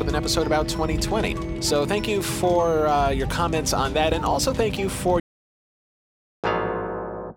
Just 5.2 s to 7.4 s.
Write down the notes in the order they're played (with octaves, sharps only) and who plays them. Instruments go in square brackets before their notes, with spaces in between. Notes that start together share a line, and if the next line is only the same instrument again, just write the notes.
[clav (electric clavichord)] A1 G#2 F3 F#3 B3 F5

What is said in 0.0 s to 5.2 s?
with an episode about 2020. So thank you for uh, your comments on that, and also thank you for